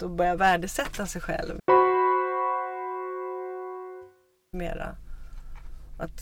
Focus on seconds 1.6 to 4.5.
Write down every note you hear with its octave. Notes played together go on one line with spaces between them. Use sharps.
F#4 C5 B5 C#6